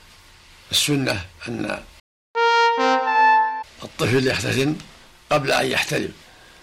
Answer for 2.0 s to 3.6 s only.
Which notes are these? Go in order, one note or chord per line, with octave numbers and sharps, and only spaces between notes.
A#4
C4
A5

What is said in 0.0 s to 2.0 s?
السنة أن